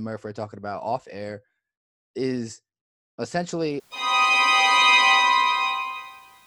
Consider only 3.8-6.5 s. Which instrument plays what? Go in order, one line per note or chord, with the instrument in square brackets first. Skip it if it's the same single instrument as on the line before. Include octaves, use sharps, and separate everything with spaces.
[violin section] G5 B5 C6 D#6